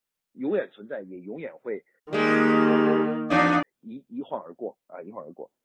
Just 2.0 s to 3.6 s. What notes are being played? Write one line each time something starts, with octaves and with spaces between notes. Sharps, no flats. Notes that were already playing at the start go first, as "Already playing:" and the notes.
D#3 G3 G#3 A#3
E2 D4 D#4 D5